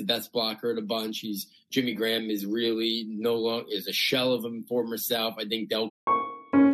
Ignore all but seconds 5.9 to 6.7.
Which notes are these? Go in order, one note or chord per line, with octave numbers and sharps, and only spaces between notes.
C#6
C#4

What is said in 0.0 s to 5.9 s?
best blocker of the bunch. He's Jimmy Graham is really no longer is a shell of him former self. I think they'll